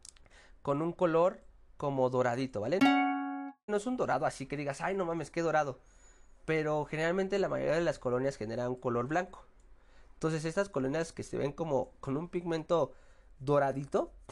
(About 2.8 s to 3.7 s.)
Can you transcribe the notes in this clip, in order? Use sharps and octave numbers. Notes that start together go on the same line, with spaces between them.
C#4 F#5